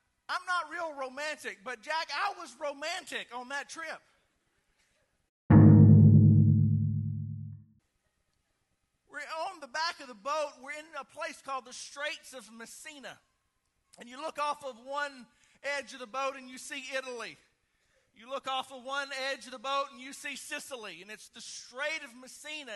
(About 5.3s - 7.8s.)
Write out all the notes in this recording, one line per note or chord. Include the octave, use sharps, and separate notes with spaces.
D2 G#2 D#3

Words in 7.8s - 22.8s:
We're on the back of the boat. We're in a place called the Straits of Messina. And you look off of one edge of the boat and you see Italy. You look off of one edge of the boat and you see Sicily, and it's the Strait of Messina.